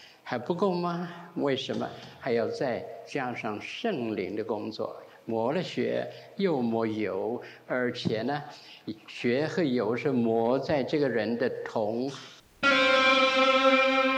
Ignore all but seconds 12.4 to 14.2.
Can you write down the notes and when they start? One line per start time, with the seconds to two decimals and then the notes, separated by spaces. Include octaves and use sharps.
12.63 C#4
12.71 C4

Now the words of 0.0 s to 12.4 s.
还不够吗？为什么还要再加上圣灵的工作？抹了血，又抹油，而且呢，血和油是抹在这个人的同